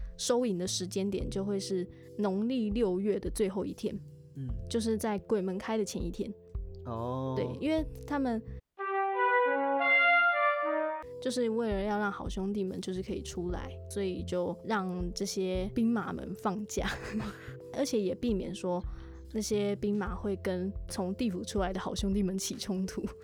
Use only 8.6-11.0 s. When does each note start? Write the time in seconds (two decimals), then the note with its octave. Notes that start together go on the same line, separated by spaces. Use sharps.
8.79 G4
9.15 B4
9.46 C#4
9.79 F5
10.34 D5
10.64 D#4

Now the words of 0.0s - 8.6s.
收营的时间点就会是农历六月的最后一天，嗯，就是在鬼门开的前一天。哦，对，因为他们